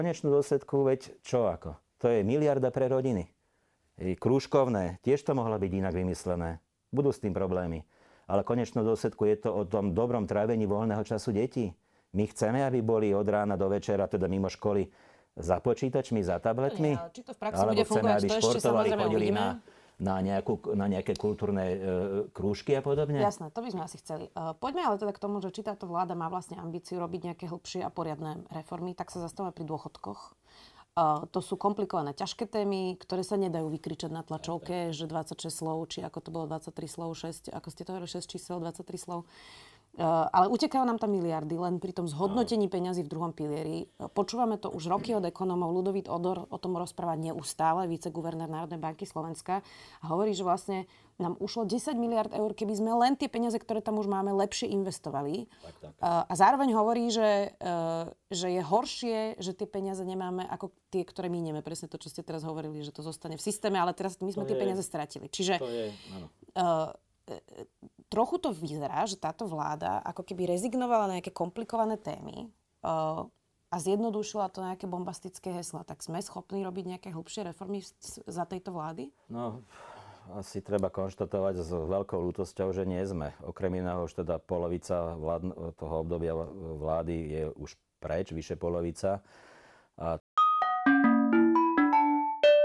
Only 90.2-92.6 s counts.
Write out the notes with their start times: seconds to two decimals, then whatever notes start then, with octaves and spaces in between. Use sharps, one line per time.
90.38 D#6
90.62 F#5
90.86 C#4
91.04 A#3
91.33 E4
91.55 B5
91.78 D4
91.93 A5
92.43 D5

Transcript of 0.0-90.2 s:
konečnom dôsledku, veď čo ako? To je miliarda pre rodiny. Krúžkovné, tiež to mohlo byť inak vymyslené. Budú s tým problémy. Ale v konečnom dôsledku je to o tom dobrom trávení voľného času detí. My chceme, aby boli od rána do večera, teda mimo školy, za počítačmi, za tabletmi? Nie, či to v praxi alebo bude chceme, aby športovali, chodili na, na, nejakú, na nejaké kultúrne e, krúžky a podobne? Jasné, to by sme asi chceli. E, poďme ale teda k tomu, že či táto vláda má vlastne ambíciu robiť nejaké hlbšie a poriadne reformy, tak sa zastavíme pri dôchodkoch. Uh, to sú komplikované, ťažké témy, ktoré sa nedajú vykričať na tlačovke, že 26 slov, či ako to bolo 23 slov, 6, ako ste to hovorili, 6 čísel, 23 slov. Ale utekajú nám tam miliardy len pri tom zhodnotení peňazí v druhom pilieri. Eh, počúvame to už roky od ekonomov. Ludovít Odor o tom rozpráva neustále, viceguvernér Národnej banky Slovenska. A hovorí, že vlastne nám ušlo 10 miliard eur, keby sme len tie peniaze, ktoré tam už máme, lepšie investovali. Tak, tak. Eh, a zároveň hovorí, že, že je horšie, že tie peniaze nemáme ako tie, ktoré minieme. Presne to, čo ste teraz hovorili, že to zostane v systéme, ale teraz my sme to tie je, peniaze stratili. Čiže to je, áno trochu to vyzerá, že táto vláda ako keby rezignovala na nejaké komplikované témy uh, a zjednodušila to nejaké bombastické hesla. Tak sme schopní robiť nejaké hlbšie reformy za tejto vlády? No, asi treba konštatovať s veľkou lútosťou, že nie sme. Okrem iného už teda polovica vlád, toho obdobia vlády je už preč, vyše polovica. A